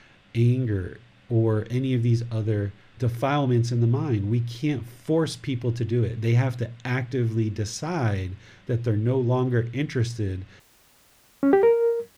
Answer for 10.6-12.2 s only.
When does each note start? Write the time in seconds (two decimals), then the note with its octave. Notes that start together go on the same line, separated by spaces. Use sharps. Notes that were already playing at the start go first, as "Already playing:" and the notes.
11.43 C#4
11.53 G4
11.63 A#4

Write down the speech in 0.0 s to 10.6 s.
anger, or any of these other defilements in the mind. We can't force people to do it. They have to actively decide that they're no longer interested